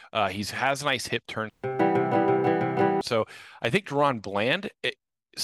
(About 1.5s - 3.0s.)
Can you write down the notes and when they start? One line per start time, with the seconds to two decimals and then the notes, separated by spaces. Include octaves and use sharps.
1.64 C3
1.79 E3 G3 B3
1.95 C3
2.11 E3 G3 B3
2.28 C3
2.44 E3 G3 B3
2.61 C3
2.77 E3 G3 B3